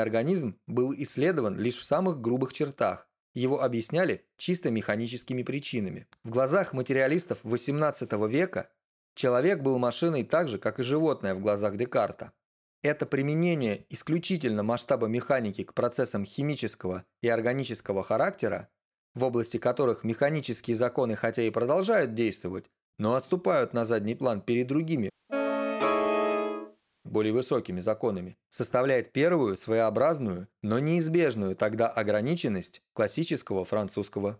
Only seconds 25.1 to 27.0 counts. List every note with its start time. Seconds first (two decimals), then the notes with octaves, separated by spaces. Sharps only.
25.33 A3 C#4 D#5
25.80 D#4 E4 G#4 C#5